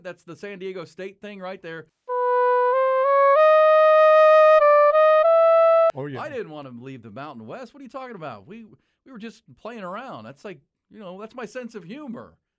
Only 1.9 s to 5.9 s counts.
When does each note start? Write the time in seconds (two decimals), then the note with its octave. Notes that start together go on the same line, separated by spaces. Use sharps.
2.10 B4
2.73 C5
3.04 C#5
3.36 D#5
4.61 D5
4.93 D#5
5.24 E5